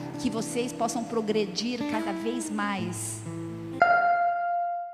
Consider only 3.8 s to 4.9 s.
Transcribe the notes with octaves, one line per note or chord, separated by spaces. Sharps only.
F5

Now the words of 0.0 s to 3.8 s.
que vocês possam progredir cada vez mais.